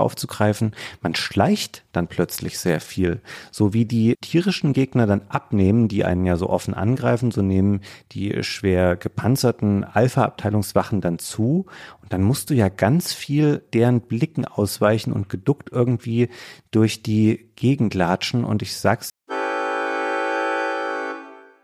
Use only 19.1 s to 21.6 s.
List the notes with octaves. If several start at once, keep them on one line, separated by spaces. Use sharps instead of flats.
C#4 E4 G4 A4 B4 G6